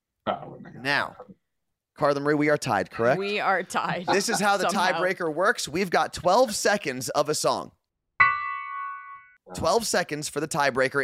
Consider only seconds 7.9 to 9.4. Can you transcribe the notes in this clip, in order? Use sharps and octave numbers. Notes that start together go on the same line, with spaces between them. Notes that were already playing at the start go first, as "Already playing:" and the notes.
C#6 D6 F#6 B6 C#7 E7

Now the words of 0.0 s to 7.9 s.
Oh, I wouldn't have got Now, Carla Marie, we are tied, correct? We are tied. This is how the Somehow. tiebreaker works. We've got 12 seconds of a song.